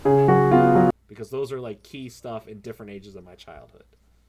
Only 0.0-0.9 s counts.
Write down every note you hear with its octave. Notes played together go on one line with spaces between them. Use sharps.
C#3 G#4
F#3 F#4
B3 F4
F#3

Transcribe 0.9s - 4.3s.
Because those are like key stuff in different ages of my childhood.